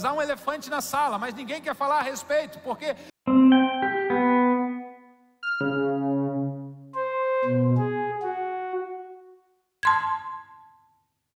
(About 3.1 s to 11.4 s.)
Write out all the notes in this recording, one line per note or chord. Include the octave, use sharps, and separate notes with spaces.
C4
G5
G4
B3
F6
C#3
C5
B2
G#4
F#4
A5 C6 G#6